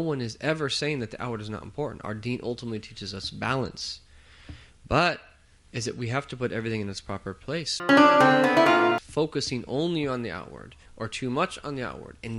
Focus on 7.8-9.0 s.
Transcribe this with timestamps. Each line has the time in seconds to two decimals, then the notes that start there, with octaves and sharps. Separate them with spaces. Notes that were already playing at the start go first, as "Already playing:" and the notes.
Already playing: F3
7.89 C#4
7.97 D4
8.20 D3 C4
8.44 B3
8.57 E4
8.66 A#2 F4